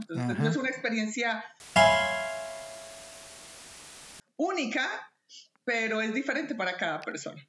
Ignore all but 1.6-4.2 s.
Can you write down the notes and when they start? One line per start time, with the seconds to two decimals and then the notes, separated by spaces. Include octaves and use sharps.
1.76 C#5 E5 F5 G#5 B5 C6